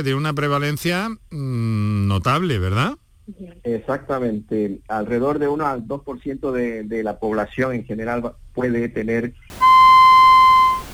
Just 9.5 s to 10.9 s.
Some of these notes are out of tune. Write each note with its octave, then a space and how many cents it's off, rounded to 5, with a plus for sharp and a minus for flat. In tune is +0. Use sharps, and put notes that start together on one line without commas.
C6 -15